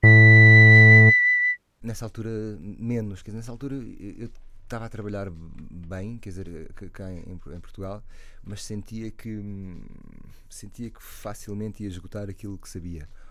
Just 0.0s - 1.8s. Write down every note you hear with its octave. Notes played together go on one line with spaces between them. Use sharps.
A2 B6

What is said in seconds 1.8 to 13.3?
nessa altura, menos, quer dizer, nessa altura eu estava a trabalhar bem, quer dizer, cá- cá em, em Portugal, mas sentia que hum, sentia que facilmente ia esgotar aquilo que sabia.